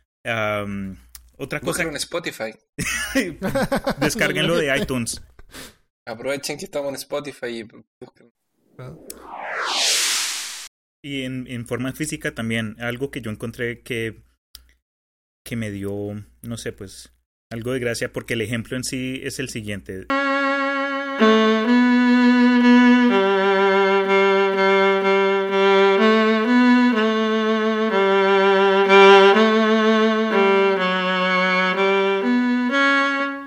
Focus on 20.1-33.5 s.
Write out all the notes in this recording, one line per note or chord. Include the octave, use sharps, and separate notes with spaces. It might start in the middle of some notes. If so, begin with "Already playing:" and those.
Already playing: C#4
A3
B3
B3
G3
G3
G3
G3
G3
A3
B3
A3
G3
G3
A3
G3
F#3
G3
B3
C#4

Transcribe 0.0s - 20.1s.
Am, otra cosa, en Spotify. descárguenlo de iTunes. Aprovechen que estamos en Spotify y busquen. Y en, en forma física también, algo que yo encontré que, que me dio, no sé, pues algo de gracia, porque el ejemplo en sí es el siguiente.